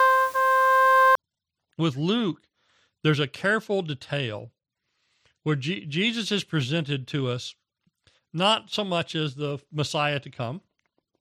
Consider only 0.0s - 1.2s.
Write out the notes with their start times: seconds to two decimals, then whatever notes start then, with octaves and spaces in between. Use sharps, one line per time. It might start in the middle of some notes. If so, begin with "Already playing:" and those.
Already playing: C5
0.36 C5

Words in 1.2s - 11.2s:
With Luke, there's a careful detail where G- Jesus is presented to us not so much as the Messiah to come,